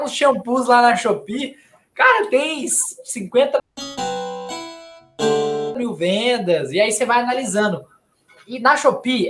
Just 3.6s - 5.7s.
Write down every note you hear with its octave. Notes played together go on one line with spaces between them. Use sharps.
C#4 D#6
F#3 C4 B4
E4 F#5
D3 G#3 A3 G4 C5